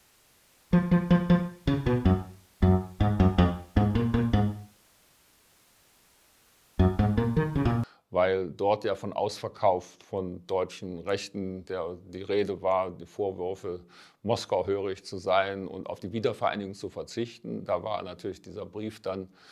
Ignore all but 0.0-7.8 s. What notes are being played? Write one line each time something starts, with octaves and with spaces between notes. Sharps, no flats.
F3
F3
F3
F3
C#3
B2
F#2
F#2
G#2
F#2
F2
G#2
A#2
A#2
G#2
F#2
G#2
A#2
D#3
C#3
A#2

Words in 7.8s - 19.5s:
weil dort ja von Ausverkauf von deutschen Rechten der, die Rede war, die Vorwürfe, Moskau hörig zu sein und auf die Wiedervereinigung zu verzichten. Da war natürlich dieser Brief dann